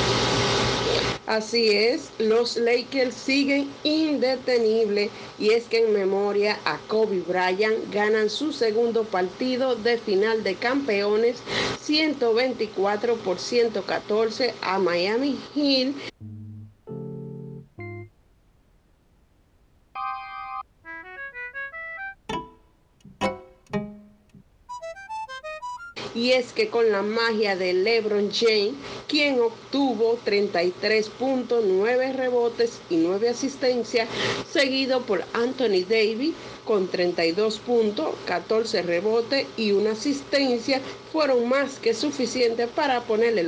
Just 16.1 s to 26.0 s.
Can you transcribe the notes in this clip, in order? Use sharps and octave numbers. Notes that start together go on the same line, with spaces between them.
G#2 A3
C#3 F3 A3 G4 A4
G#2 F4 C7
G5 C6 D6 D#6
E4
F#4
C#5
B4
C#5
E5
G5
E4 A4
E4 F#4 C5 E5 F#5
G#3
B5
E5
G5
A5
C5
D#5
B5
F6